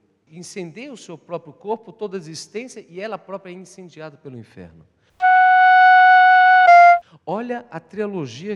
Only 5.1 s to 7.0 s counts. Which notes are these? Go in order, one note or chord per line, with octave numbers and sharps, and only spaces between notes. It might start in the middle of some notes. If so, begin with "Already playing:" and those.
F#5
F5